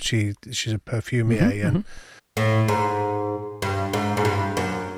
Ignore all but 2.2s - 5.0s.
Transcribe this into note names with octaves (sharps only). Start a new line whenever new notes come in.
A2
G#2
G2
G#2
G#2
G2
F#2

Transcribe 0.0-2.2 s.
She she's a perfumier, mm-hmm, and mm-hmm.